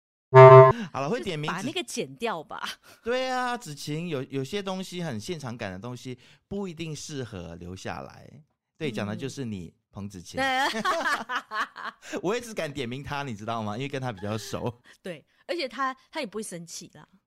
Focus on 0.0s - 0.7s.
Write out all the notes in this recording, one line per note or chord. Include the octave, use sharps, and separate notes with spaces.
C3
C3